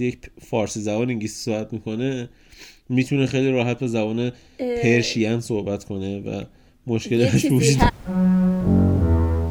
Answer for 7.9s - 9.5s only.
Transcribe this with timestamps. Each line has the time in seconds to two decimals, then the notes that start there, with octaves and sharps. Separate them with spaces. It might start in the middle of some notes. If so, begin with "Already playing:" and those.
8.06 F#3
8.64 F#1
8.99 E2